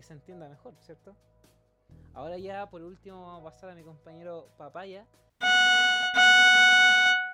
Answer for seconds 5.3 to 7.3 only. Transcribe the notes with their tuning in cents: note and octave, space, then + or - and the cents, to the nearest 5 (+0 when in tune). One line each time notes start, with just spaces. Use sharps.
F#5 -10
F#5 -5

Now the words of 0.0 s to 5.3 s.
se entienda mejor, ¿cierto? Ahora ya por último vamos a pasar a mi compañero Papaya,